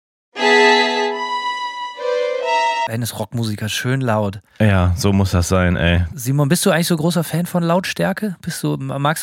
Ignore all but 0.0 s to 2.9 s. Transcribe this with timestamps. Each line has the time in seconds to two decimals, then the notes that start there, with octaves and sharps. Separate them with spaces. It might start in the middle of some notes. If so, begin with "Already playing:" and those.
0.37 B3 G#4 E5 A5 B6
1.13 B5
1.98 B4 C5 D5
2.43 E5 A#5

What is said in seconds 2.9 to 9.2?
eines Rockmusikers, schön laut. Ja, so muss das sein, ey. Simon, bist du eigentlich so großer Fan von Lautstärke? Bist du, magst